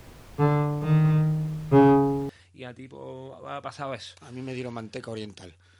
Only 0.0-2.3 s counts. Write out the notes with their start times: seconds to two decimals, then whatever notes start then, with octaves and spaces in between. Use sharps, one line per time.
0.39 D3
0.83 D#3
1.72 C#3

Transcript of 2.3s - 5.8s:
Y a ti pues, ha pasado eso. A mí me dieron manteca oriental.